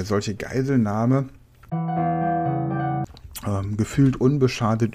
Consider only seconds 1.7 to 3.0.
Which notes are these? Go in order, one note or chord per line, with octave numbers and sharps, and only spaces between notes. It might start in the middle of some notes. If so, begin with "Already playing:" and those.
E3 F#5
F#5
E2 F5
G3 G5
C#3 F#5
G3 G5
F#5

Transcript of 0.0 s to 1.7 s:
solche Geiselnahme